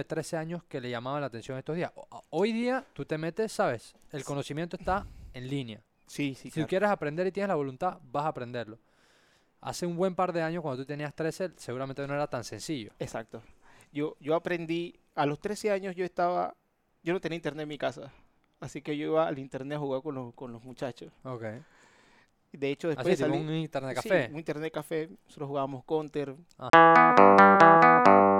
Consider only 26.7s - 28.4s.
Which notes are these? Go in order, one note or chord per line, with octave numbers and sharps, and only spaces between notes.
E3
B3
G2
G3
E3
B3
G2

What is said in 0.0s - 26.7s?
de 13 años que le llamaba la atención estos días. Hoy día tú te metes, sabes, el conocimiento está en línea. sí, sí, Si claro. tú quieres aprender y tienes la voluntad, vas a aprenderlo. Hace un buen par de años, cuando tú tenías 13, seguramente no era tan sencillo. Exacto. Yo, yo aprendí, a los 13 años yo estaba, yo no tenía internet en mi casa. Así que yo iba al internet a jugar con los, con los muchachos. Ok. De hecho, después Así, de tipo salir, un internet sí, café. un internet café, nosotros jugábamos Counter, Ajá.